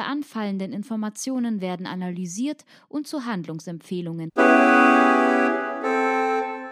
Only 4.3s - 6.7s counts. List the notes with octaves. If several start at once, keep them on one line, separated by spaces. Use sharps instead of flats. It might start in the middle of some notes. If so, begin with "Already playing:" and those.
B3 C#4 E4 G4 G#4 B4
C4 A4